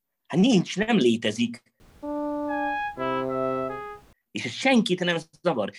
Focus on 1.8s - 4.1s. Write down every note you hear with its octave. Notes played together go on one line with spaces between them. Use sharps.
D4
G#5
C3 E4
E5
G#4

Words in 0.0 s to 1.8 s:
Hát nincs, nem létezik.